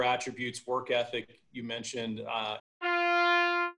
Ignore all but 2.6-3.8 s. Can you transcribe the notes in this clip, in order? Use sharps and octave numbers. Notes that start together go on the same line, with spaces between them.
F4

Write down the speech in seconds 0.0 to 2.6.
attributes work ethic you mentioned? Uh,